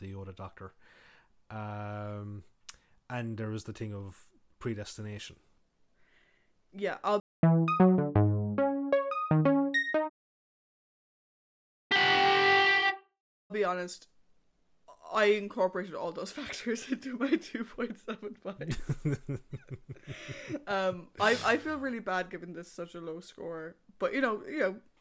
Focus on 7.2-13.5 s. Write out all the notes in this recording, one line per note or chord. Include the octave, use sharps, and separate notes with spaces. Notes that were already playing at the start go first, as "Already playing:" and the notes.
E3
D#6
F#3
D3
G#2
C#4
C#5
D#6
D#3
C#4
A#6
D#4
G4 F#5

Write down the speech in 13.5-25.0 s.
be honest. I incorporated all those factors into my two point seven five. um, I I feel really bad giving this such a low score, but you know, you know,